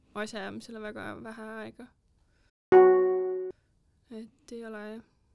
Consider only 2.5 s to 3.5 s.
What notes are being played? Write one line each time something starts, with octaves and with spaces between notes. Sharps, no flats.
F#4